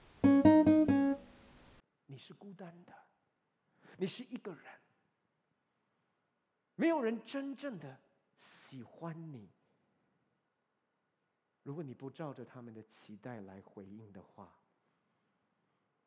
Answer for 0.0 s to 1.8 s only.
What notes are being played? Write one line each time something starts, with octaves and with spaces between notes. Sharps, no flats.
C#4
D#4
D#4
C#4